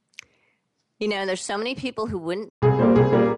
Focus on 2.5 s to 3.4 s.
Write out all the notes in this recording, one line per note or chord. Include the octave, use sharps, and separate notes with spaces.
C2 G#4
A#2 G3 A#3 C5
C2 G#4
A#2 G3 A#3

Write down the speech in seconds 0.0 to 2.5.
You know, there's so many people who wouldn't